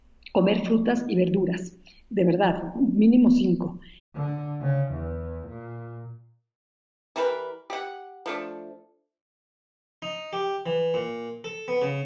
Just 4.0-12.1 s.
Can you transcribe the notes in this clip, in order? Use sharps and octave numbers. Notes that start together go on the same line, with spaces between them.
D3
C#3
E2
A#2
E3 G3 A#4 B4
G4 F#5
F3 A3 D4
D#4
G4
E3
A#2
A4
B3
C#3